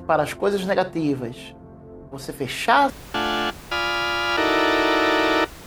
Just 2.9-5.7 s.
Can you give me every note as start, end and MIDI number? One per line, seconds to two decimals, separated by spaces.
3.14 3.50 57
3.14 3.50 62
3.14 3.50 65
3.14 3.50 78
3.14 3.50 80
3.71 4.36 65
3.71 4.36 74
3.71 4.36 80
3.71 4.36 83
3.71 4.36 87
3.71 4.36 89
4.37 5.44 63
4.37 5.44 64
4.37 5.44 66
4.37 5.44 69
4.37 5.44 70
4.37 5.44 74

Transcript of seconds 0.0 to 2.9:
para as coisas negativas, você fechar